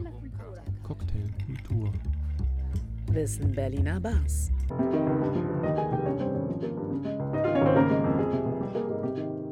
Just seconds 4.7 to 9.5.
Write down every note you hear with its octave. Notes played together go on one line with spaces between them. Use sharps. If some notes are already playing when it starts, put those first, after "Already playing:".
Already playing: F1
C3
D#3
C#2
G2
F3
G1
D#2 D#4 D#5
D#3 G#4 G#5
F1 G4 G5
G2 C#4 C#5
G3 C4 C5
G#1 C#4 C#5
F3
A#3
G2
C#3
G#3
C#2
G#2 D#4 D#5
F4 F5
D#3
C#4 C#5
G#1 C4 C5
C#3 A#3 A#4
G#3
F2
F2 G#4
C3
F1
G3 G4
A#3 G#4
G#2 G#4
C3 G4
D#3